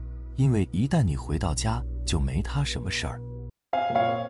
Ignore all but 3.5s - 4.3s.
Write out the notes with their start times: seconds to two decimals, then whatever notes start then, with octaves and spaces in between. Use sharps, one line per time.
3.73 C4 F5 G#5
3.90 A#2
3.95 C#5 F5
4.06 C4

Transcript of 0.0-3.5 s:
因为一旦你回到家，就没他什么事儿。